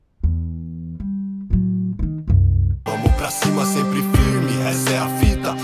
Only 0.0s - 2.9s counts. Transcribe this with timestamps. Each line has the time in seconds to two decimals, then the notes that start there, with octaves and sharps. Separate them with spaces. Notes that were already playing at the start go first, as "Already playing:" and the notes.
0.24 E2
1.00 G3
1.50 A2 F#3
1.99 D#3 E3
2.28 C2 F#2